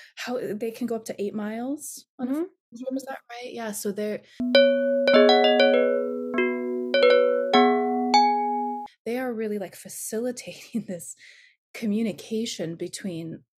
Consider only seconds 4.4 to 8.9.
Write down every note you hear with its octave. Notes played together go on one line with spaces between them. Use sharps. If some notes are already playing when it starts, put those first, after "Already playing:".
Already playing: B3
C#5
C#5
B3 G#4 D#5
F#5
D#5
C#5
B4
B3 F#4
C#5
B4
C#5
B3 G#4 F#5
G#5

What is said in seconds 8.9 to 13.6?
they are really like facilitating this communication between